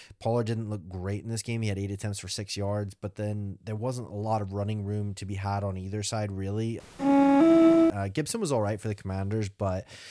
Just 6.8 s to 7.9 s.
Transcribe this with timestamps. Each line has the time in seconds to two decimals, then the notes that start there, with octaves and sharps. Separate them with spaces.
7.02 C#4
7.40 E4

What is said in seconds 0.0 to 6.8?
Pollard didn't look great in this game. He had eight attempts for six yards, but then there wasn't a lot of running room to be had on either side, really.